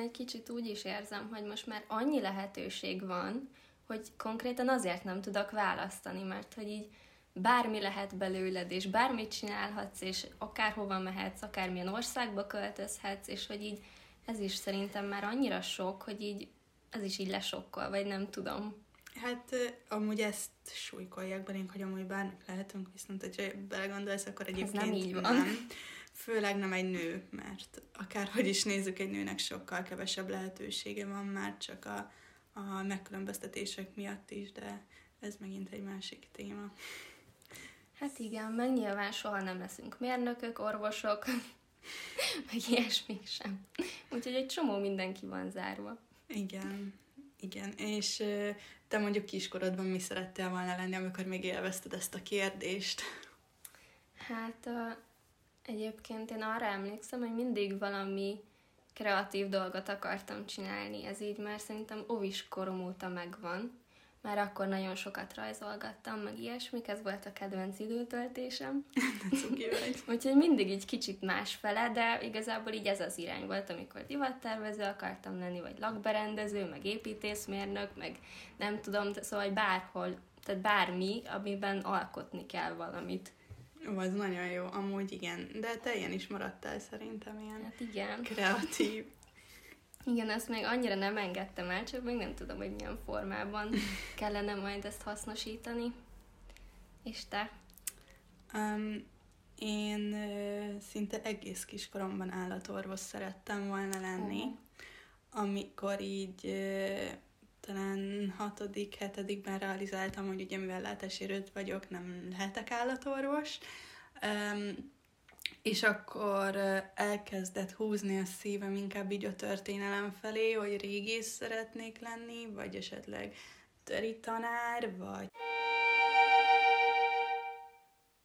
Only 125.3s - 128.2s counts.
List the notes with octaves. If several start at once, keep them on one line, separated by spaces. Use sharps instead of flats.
A#4 G5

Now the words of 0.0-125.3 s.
egy kicsit úgy is érzem, hogy most már annyi lehetőség van, hogy konkrétan azért nem tudok választani, mert hogy így bármi lehet belőled, és bármit csinálhatsz, és akárhova mehetsz, akármilyen országba költözhetsz, és hogy így ez is szerintem már annyira sok, hogy így ez is így lesokkol, vagy nem tudom. Hát amúgy ezt súlykolják belénk, hogy amúgy bármik lehetünk, viszont hogyha belegondolsz, akkor egyébként ez nem így van. Nem. Főleg nem egy nő, mert akárhogy is nézzük, egy nőnek sokkal kevesebb lehetősége van már csak a, a megkülönböztetések miatt is, de ez megint egy másik téma. Hát igen, meg nyilván soha nem leszünk mérnökök, orvosok, meg ilyesmik sem. Úgyhogy egy csomó mindenki van zárva. Igen, igen. És te mondjuk kiskorodban mi szerettél volna lenni, amikor még élvezted ezt a kérdést? Hát egyébként én arra emlékszem, hogy mindig valami kreatív dolgot akartam csinálni. Ez így már szerintem óvis korom óta megvan már akkor nagyon sokat rajzolgattam, meg ilyesmik, ez volt a kedvenc időtöltésem. Úgyhogy mindig így kicsit másfele, de igazából így ez az irány volt, amikor divattervező akartam lenni, vagy lakberendező, meg építészmérnök, meg nem tudom, szóval bárhol, tehát bármi, amiben alkotni kell valamit. Ó, az nagyon jó, amúgy igen. De te ilyen is maradtál szerintem, ilyen hát igen. kreatív. Igen, ezt még annyira nem engedtem el, csak még nem tudom, hogy milyen formában kellene majd ezt hasznosítani. És te? Um, én uh, szinte egész kiskoromban állatorvos szerettem volna lenni, uh-huh. amikor így uh, talán hatodik, hetedikben realizáltam, hogy ugye mivel látásérőt vagyok, nem lehetek állatorvos. Um, és akkor elkezdett húzni a szívem inkább így a történelem felé, hogy régész szeretnék lenni, vagy esetleg töri tanár, vagy